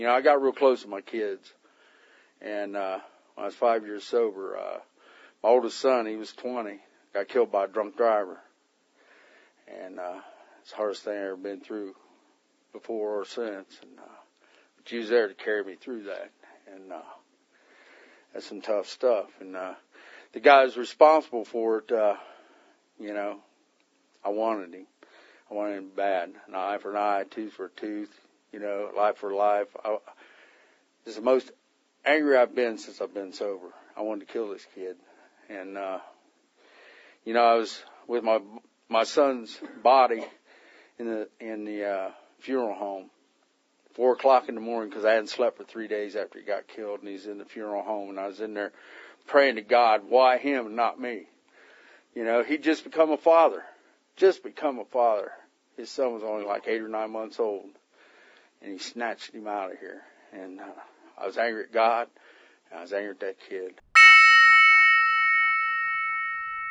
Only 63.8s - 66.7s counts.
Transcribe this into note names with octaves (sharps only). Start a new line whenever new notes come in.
E6 A#6 C#7 E7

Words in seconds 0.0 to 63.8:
you know, I got real close to my kids. And, uh, when I was five years sober, uh, my oldest son, he was 20, got killed by a drunk driver. And, uh, it's the hardest thing I've ever been through before or since. And, uh, but you was there to carry me through that. And, uh, that's some tough stuff. And, uh, the guy who's responsible for it, uh, you know, I wanted him. I wanted him bad. An eye for an eye, tooth for a tooth you know, life for life. I, this is the most angry I've been since I've been sober. I wanted to kill this kid. And, uh, you know, I was with my, my son's body in the, in the, uh, funeral home. Four o'clock in the morning because I hadn't slept for three days after he got killed and he's in the funeral home and I was in there praying to God, why him and not me? You know, he'd just become a father. Just become a father. His son was only like eight or nine months old and he snatched him out of here. And uh, I was angry at God. I was angry at that kid.